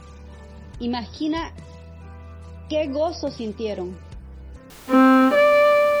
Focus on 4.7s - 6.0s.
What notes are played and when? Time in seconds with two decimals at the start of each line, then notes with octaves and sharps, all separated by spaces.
4.90 C4
5.34 D5